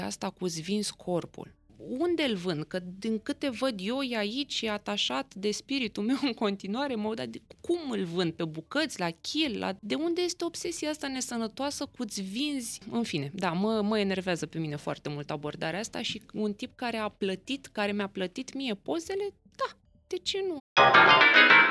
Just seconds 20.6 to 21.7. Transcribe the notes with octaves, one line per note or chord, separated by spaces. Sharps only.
C#2 C3 G#3 G#5
A2 C3 F3 G3 A#3 D#4
C2 D3 D#5 F5
D4 E4 A#4
B3 C4 D#4 G#4 C#5
D#3 G#3 A3 C4 E4